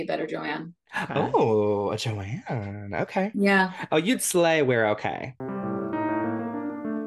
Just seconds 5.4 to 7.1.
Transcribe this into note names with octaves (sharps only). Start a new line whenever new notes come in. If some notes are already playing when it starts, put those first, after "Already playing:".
Already playing: C3
G3
A2
A2
D#4
A2
A#3
A#3
D4
D4
A3